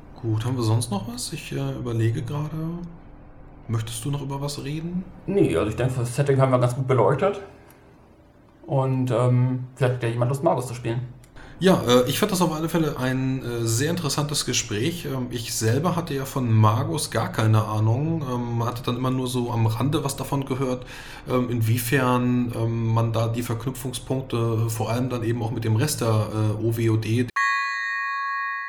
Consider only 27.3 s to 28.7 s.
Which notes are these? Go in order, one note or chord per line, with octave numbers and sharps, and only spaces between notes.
C#6 G#6 A#6 B6